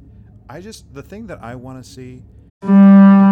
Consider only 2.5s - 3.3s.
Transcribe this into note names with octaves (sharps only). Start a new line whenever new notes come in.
G3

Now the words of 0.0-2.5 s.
I just the thing that I want to see,